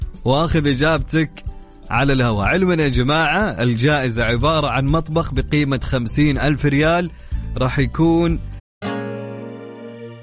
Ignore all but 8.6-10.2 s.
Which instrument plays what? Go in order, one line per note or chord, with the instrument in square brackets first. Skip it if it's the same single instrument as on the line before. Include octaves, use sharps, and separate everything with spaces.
[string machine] A#2 A#4 D5 [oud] G#3 A#3 C#4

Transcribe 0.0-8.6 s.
وأخذ إجابتك على الهواء. علما يا جماعة الجائزة عبارة عن مطبخ بقيمة خمسين ألف ريال راح يكون